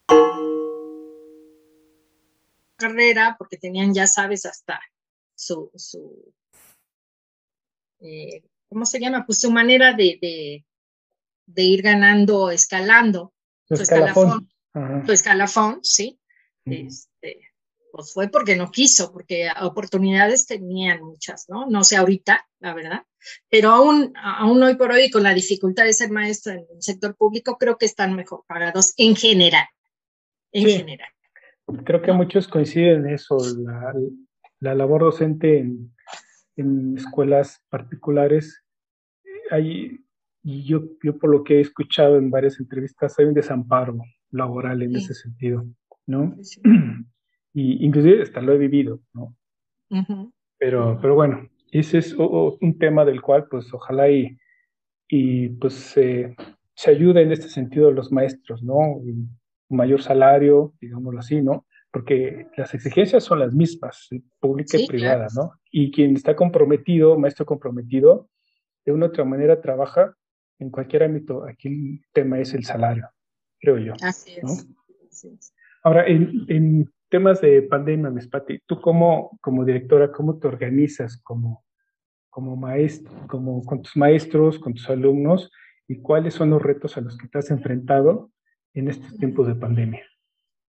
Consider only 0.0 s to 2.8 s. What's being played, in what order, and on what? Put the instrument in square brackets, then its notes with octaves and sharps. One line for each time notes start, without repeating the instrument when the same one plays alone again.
[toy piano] D#4 A#4 F#5 C6 C#6